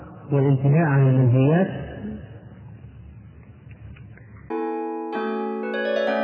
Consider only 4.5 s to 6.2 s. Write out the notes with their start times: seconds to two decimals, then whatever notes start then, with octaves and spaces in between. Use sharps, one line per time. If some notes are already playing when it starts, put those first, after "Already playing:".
Already playing: B3 E4 A4 G#5
5.13 A3 C#4 F#4 A4 G#5
5.63 B4
5.74 C#5
5.85 D5
5.96 E5
6.07 A3 C#4 F#5